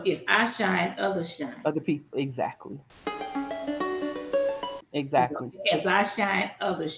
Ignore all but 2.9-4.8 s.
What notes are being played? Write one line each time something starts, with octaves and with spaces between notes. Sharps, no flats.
G#4
G5
C#4
E5
D4
F#4
D4
B4
C#5
A5
B5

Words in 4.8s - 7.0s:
exactly. You know, as I shine, others